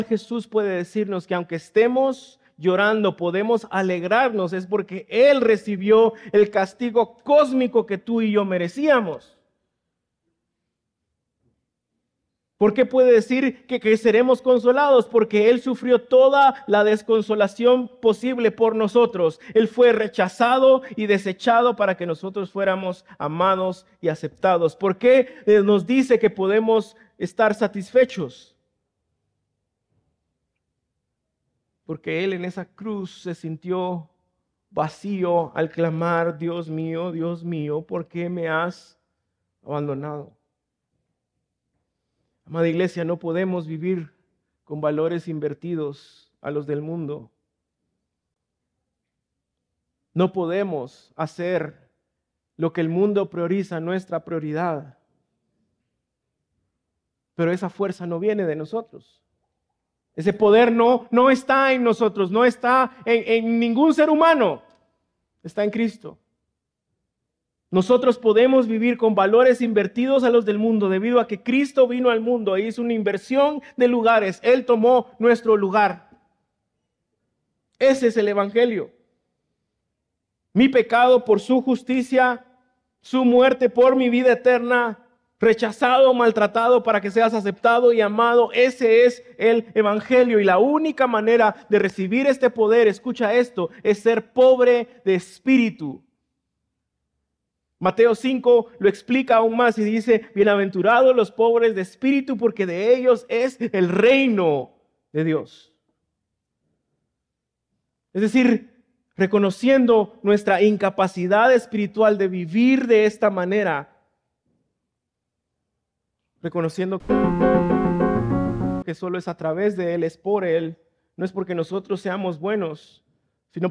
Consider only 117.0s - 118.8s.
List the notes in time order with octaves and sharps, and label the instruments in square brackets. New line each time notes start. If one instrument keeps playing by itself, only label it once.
[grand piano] G#3 C4 F#4 C5
F3
G#3 C4 F#4 C5
F3
G#3 C4 F#4 C5
F3
G#3 C4 F#4 C5
A#2
F#3 C#4
A#2
F#3 C#4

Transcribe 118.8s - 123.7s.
que solo es a través de Él, es por Él, no es porque nosotros seamos buenos, sino